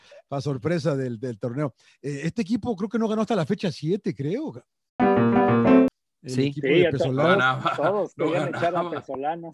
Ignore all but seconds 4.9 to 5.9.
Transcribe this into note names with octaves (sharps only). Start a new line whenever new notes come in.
G3 B3
A#2
G3 B3
A#2
F#3 A3 C4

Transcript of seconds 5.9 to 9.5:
sí, todos, querían echar a Pesolano.